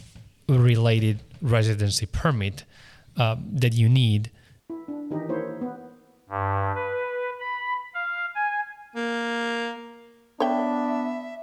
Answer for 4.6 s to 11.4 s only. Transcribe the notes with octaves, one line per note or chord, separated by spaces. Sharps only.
E4
D4
D#3 E3 D#4 G4
A#3 E4 C5 C#5
B3
G2
B4
B5
F5
G#5
A#3
B3 D4 C#5 E5 G5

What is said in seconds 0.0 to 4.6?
related residency permit uh, that you need